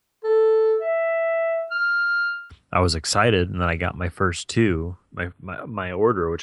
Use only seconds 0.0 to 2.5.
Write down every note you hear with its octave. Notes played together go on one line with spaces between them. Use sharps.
A4
E5
F6